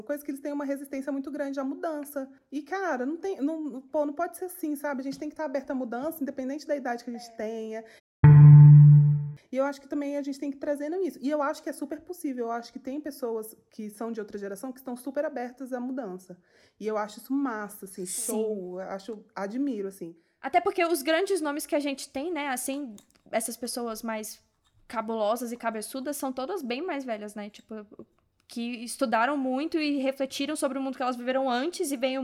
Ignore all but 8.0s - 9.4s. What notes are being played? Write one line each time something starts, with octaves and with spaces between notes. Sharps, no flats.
D3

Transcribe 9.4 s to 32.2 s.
E eu acho que também a gente tem que trazendo isso. E eu acho que é super possível. Eu acho que tem pessoas que são de outra geração que estão super abertas à mudança. E eu acho isso massa, assim, Sim. show. Eu acho, admiro, assim. Até porque os grandes nomes que a gente tem, né, assim, essas pessoas mais cabulosas e cabeçudas são todas bem mais velhas, né? Tipo, que estudaram muito e refletiram sobre o mundo que elas viveram antes e veem o